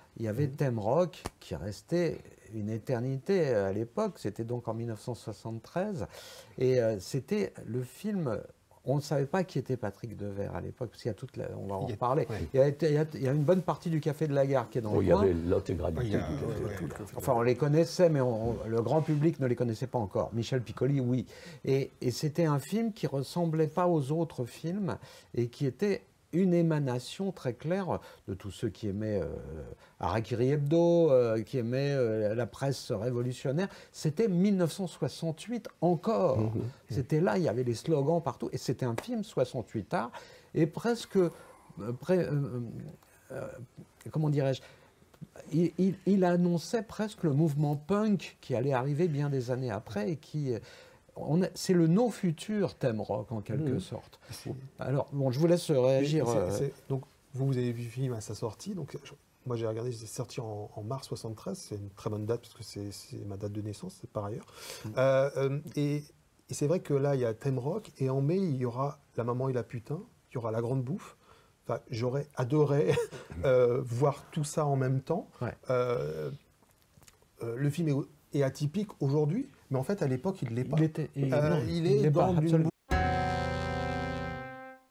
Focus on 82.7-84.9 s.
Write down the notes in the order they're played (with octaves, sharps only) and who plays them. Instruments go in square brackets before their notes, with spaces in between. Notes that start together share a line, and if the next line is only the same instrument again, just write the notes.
[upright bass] A1 E2 [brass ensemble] C3 B3 [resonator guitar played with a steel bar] F#3 [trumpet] C4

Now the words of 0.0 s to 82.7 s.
Il y avait Thème Rock qui restait une éternité euh, à l'époque. C'était donc en 1973. Et c'était le film. On ne savait pas qui était Patrick Devers à l'époque, parce qu'il y a toute la, on va en Il y a- parler. ouais. Il, y a, été- il y a- il y a une bonne partie du Café de la Gare qui est dans Oh, le il y coin. avait l'intégralité Il y a- du café. ouais. Enfin, on les connaissait, mais on- on- le grand public ne les connaissait pas encore. Michel Piccoli, oui. Et, et c'était un film qui ressemblait pas aux autres films et qui était une émanation très claire de tous ceux qui aimaient euh, Harakiri Hebdo, euh, qui aimaient euh, la presse révolutionnaire. C'était 1968 encore. C'était là, il y avait les slogans partout. Et c'était un film 68 art et presque... euh, comment dirais-je il, il- il annonçait presque le mouvement punk qui allait arriver bien des années après et qui. C'est le no futur thème rock en quelque Mhm. sorte. Alors, bon, je vous laisse réagir. Euh, donc, vous, vous avez vu le film à sa sortie. Donc, je- moi, j'ai regardé, c'est sorti en, en mars 73. C'est une très bonne date parce que c'est ma date de naissance, par ailleurs. Euh, euh, et et c'est vrai que là, il y a Thème Rock. Et en mai, il y aura La Maman et la Putain. Il y aura La Grande Bouffe. Enfin, J'aurais adoré euh, voir tout ça en même temps. Ouais. Euh, le film est, est atypique aujourd'hui, mais en fait, à l'époque, il ne l'est pas. Il était- il- Euh, non, il il est pas, dans une absolument.